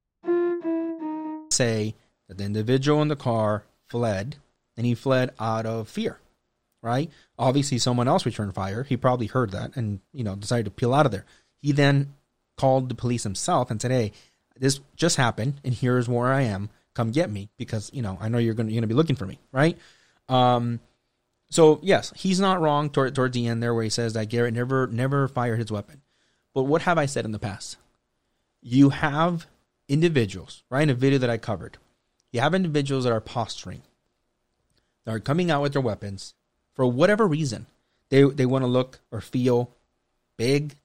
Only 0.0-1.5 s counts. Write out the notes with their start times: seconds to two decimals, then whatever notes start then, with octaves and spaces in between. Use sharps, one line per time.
0.24 F4
0.63 E4
1.01 D#4